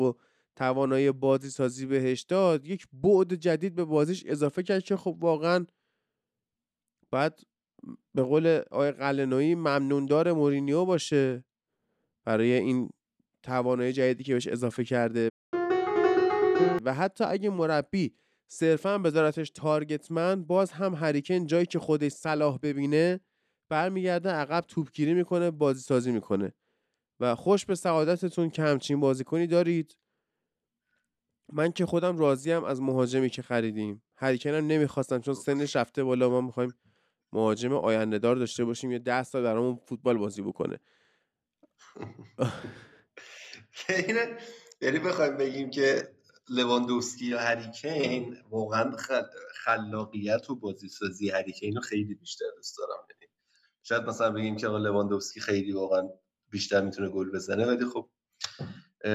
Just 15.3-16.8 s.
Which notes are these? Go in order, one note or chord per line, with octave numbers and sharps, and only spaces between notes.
F4
F#4
G#4
F4
F#4
F#4
G#4
F#4
F3 F#4